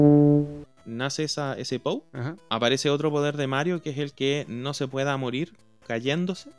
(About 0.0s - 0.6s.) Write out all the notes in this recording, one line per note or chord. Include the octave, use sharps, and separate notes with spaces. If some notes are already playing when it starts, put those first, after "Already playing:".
Already playing: D3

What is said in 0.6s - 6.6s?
nace esa, ese POW. Ajá. Aparece otro poder de Mario que es el que no se pueda morir cayéndose.